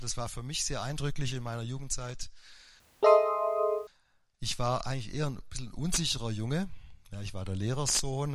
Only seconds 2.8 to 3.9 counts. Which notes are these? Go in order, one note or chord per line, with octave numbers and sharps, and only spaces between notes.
G#4 A4 D#5 E5 C6 D#6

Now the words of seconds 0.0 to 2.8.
das war für mich sehr eindrücklich in meiner Jugendzeit.